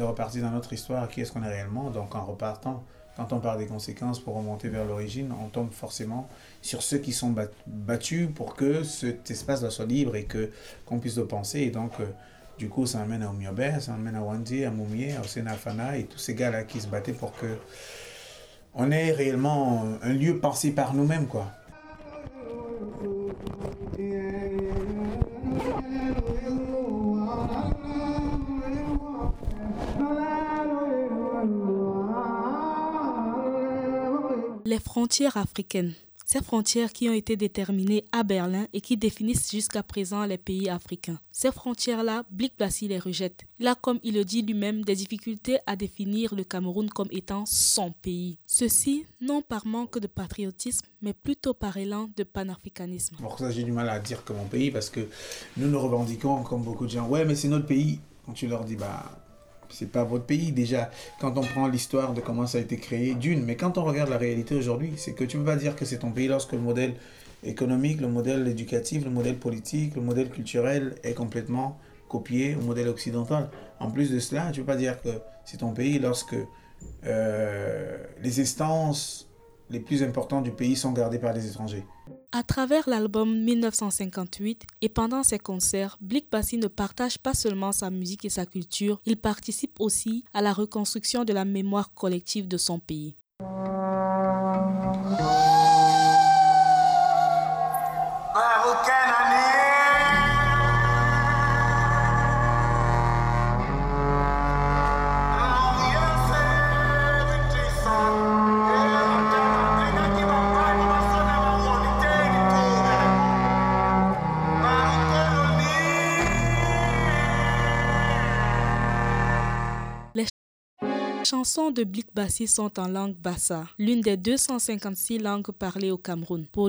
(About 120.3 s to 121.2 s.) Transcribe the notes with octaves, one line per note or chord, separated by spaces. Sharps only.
G#3 C4 C#4 F#4 G#4 D5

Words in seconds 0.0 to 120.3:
de repartir dans notre histoire, qui est-ce qu'on est réellement. Donc en repartant, quand on parle des conséquences pour remonter vers l'origine, on tombe forcément sur ceux qui sont battus pour que cet espace soit libre et que qu'on puisse le penser. Et donc, euh, du coup, ça amène à Oumiobe, ça amène à Wandi, à Moumier, à Osenafana et tous ces gars-là qui se battaient pour que on est réellement un lieu pensé par nous-mêmes, quoi. Les frontières africaines. Ces frontières qui ont été déterminées à Berlin et qui définissent jusqu'à présent les pays africains. Ces frontières-là, Blik Bassi les rejette. Il a, comme il le dit lui-même, des difficultés à définir le Cameroun comme étant son pays. Ceci, non par manque de patriotisme, mais plutôt par élan de panafricanisme. Pour ça, j'ai du mal à dire que mon pays, parce que nous nous revendiquons, comme beaucoup de gens, ouais, mais c'est notre pays. Quand tu leur dis, bah, c'est pas votre pays déjà. Quand on prend l'histoire de comment ça a été créé, d'une, mais quand on regarde la réalité aujourd'hui, c'est que tu ne peux pas dire que c'est ton pays lorsque le modèle économique, le modèle éducatif, le modèle politique, le modèle culturel est complètement copié au modèle occidental. En plus de cela, tu ne peux pas dire que c'est ton pays lorsque euh, les instances les plus importantes du pays sont gardées par les étrangers. À travers l'album 1958 et pendant ses concerts, Blik Bassi ne partage pas seulement sa musique et sa culture, il participe aussi à la reconstruction de la mémoire collective de son pays. Les